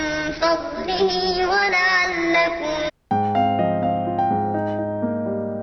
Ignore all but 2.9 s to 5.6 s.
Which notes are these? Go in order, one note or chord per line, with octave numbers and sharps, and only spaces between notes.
G#2 G5
C4 F5
F3 D#5
C4 F5
F4
G5
G#2
D#4
D#4
A#3
G3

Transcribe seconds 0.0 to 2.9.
فَضْلِهِ وَلَعَلَّكُمْ